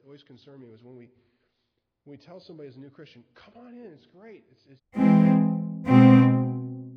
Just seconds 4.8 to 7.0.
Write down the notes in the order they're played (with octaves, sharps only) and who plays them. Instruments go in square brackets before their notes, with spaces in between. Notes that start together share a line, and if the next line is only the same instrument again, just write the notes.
[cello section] E3 G#3 C4
B2 G#3 C4